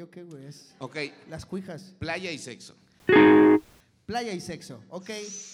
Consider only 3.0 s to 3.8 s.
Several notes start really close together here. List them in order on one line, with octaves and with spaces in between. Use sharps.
F#4 G#4 D#4